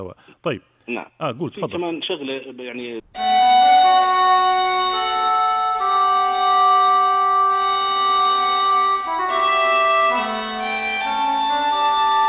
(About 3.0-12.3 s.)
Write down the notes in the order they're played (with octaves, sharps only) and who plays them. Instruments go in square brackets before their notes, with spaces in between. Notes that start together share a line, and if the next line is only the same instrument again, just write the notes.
[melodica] A3 [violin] F#5
[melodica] B3
D4
F#4
[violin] F#5
[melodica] A4
A4
[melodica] G4 [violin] F#5
[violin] F#5
[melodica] E4
F#4
[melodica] G4 [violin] E5
[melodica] B3
[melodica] A3 [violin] F#5
[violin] G5
[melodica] C#4 [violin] A5
[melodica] C#4
D4
G4